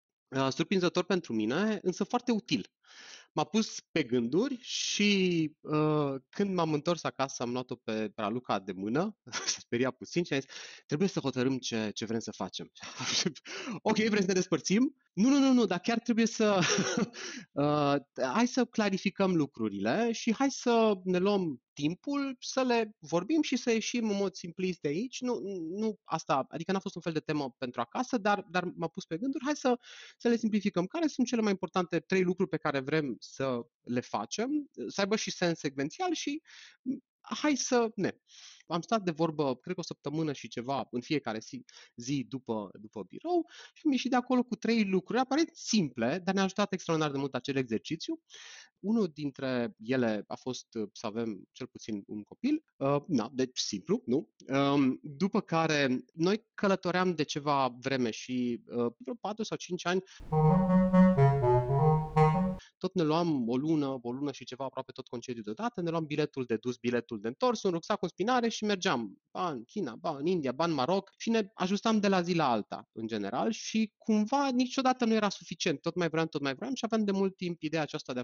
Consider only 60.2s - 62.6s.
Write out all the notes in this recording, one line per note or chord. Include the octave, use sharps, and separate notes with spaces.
D#3
D#3
F#3
F#3
F#3
C#3
B2
C#3
D#3
D#3
F#3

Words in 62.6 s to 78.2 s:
tot ne luam o lună, o lună și ceva, aproape tot concediu deodată, ne luam biletul de dus, biletul de întors, un rucsac cu spinare și mergeam ba în China, ba în India, ba în Maroc și ne ajustam de la zi la alta, în general, și cumva niciodată nu era suficient. Tot mai vreau, tot mai vreau și aveam de mult timp ideea aceasta de a